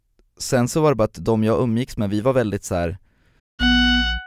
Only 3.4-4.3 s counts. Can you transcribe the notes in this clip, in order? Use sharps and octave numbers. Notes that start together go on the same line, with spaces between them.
A#1 B3 F#5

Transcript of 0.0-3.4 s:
sen så var det bara att de jag umgicks med, vi var väldigt så här.